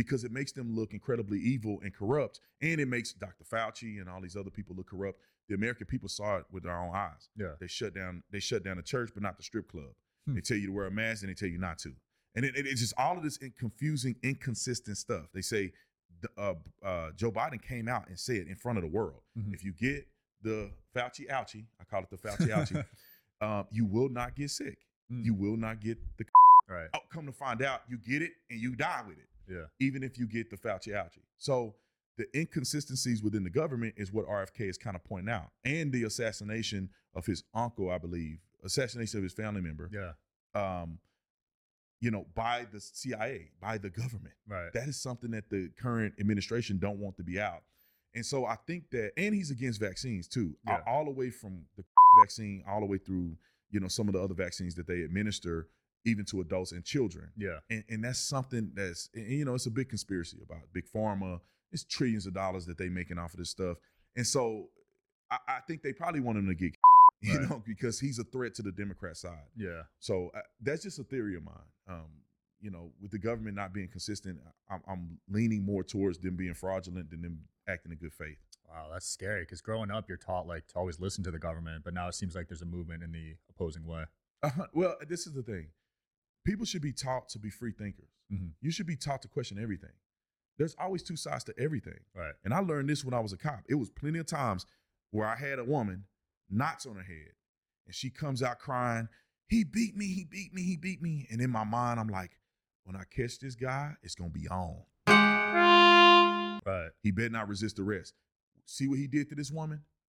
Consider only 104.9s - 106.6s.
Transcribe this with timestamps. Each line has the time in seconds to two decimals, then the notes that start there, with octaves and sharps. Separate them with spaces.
105.07 G#3 G4 F#5
105.55 F4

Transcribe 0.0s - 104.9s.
because it makes them look incredibly evil and corrupt, and it makes Dr. Fauci and all these other people look corrupt. The American people saw it with their own eyes. Yeah. They shut down. They shut down the church, but not the strip club. Hmm. They tell you to wear a mask, and they tell you not to. And it, it- it's just all of this confusing, inconsistent stuff. They say uh, uh, Joe Biden came out and said in front of the world, Mhm. if you get the Fauci ouchie, I call it the Fauci ouchie, um, you will not get sick. Mm. You will not get the. Right. Oh, come to find out, you get it and you die with it, Yeah. even if you get the Fauci ouchie. So the inconsistencies within the government is what RFK is kind of pointing out, and the assassination of his uncle, I believe, assassination of his family member, Yeah. um, you know, by the CIA, by the government. Right. That is something that the current administration don't want to be out. And so I think that, and he's against vaccines too, all- Yeah. all the way from the vaccine, all the way through, you know, some of the other vaccines that they administer, even to adults and children. yeah. And, and that's something that's, and, you know, it's a big conspiracy about big pharma. It's trillions of dollars that they making off of this stuff. And so I, I think they probably want him to get, you Right. know, because he's a threat to the Democrat side. Yeah. So uh, that's just a theory of mine. Um, you know, with the government not being consistent, I'm, I'm leaning more towards them being fraudulent than them acting in good faith. Wow, that's scary. Because growing up, you're taught like to always listen to the government, but now it seems like there's a movement in the opposing way. Uh, well, this is the thing. People should be taught to be free thinkers. Mhm. You should be taught to question everything. There's always two sides to everything. Right. And I learned this when I was a cop. It was plenty of times where I had a woman, knots on her head, and she comes out crying, He beat me, he beat me, he beat me. And in my mind, I'm like, when I catch this guy, it's gonna be on.